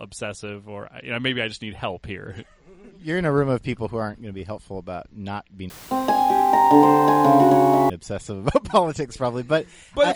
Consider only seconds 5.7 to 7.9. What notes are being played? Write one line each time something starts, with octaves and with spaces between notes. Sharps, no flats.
C4
G#5
G4
A#5
D3
C5
G#5
C#3
F#4
C#5
E5